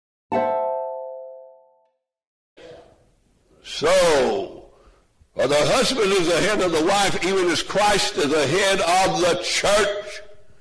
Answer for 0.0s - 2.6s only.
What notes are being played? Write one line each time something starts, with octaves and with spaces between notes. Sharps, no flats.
C5 E5 F#5 A5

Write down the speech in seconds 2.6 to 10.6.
So, the husband is the head of the wife, even as Christ is the head of the church.